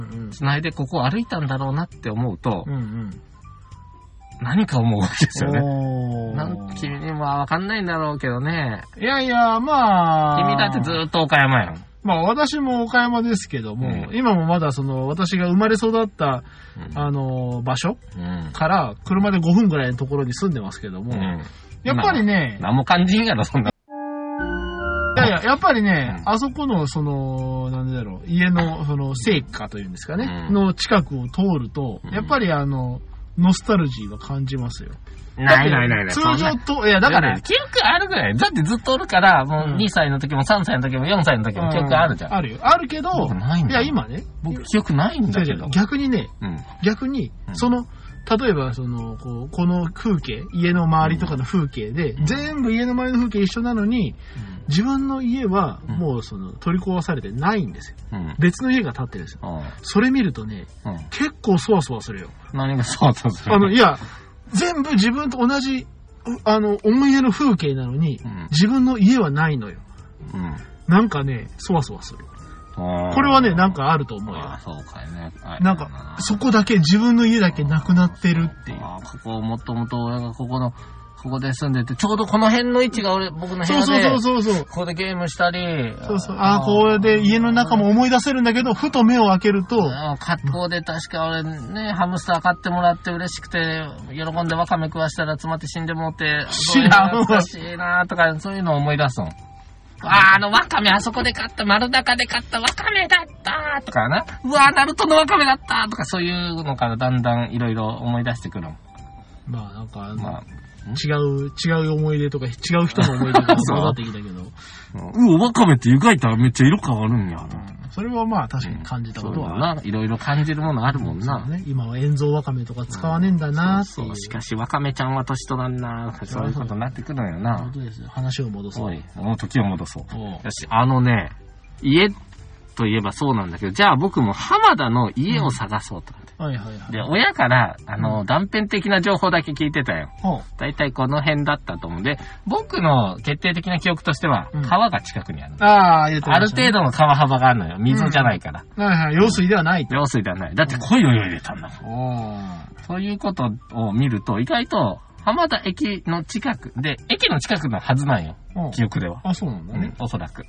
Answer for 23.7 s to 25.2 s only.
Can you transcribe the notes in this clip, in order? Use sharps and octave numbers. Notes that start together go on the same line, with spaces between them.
D4 G#5
A#1 F#3 F4 F#6
D2 D5 F6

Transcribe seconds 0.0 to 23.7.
繋いでここを歩いたんだろうなって思うと、うんうん。何か思うわけですよね。なん君にはわかんないんだろうけどね。いやいや、まあ。君だってずーっと岡山やん。まあ私も岡山ですけども、うん今もまだその私が生まれ育った、うんあの、場所うん。から車で5分ぐらいのところに住んでますけども、うん。やっぱりね、何も感じんやろ、そんな。